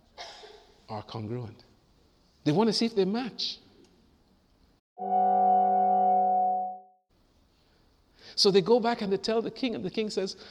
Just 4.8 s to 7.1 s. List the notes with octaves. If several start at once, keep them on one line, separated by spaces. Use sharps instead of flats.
G3 G4 B4 C#5 F5 F#5